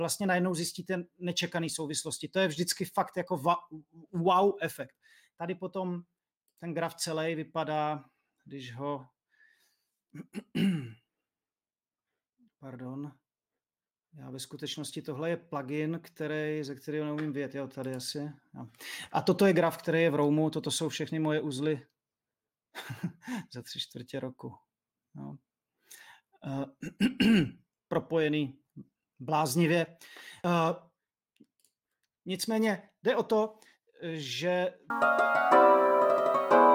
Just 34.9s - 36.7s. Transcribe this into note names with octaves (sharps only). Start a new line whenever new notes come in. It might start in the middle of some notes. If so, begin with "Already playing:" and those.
Already playing: A#3 C#4
D#5 F5
D#5 F5
E5 F#5
G3 C4 E4 D5 E5
D#5
E5
D#5
E5
C#5 D#5
G#3 B3 E4 C5 D5